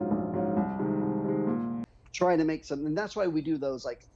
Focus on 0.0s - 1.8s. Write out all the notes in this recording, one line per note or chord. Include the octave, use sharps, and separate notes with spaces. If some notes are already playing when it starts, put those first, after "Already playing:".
Already playing: A#1 G#2 F#3 C#4 F4
A#1
G#2 F#3 C#4 F4
C2
C3 D#3 G#3
C2
C3 D#3 G#3
A#2